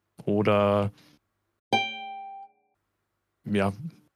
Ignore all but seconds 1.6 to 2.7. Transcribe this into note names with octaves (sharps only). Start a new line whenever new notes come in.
G5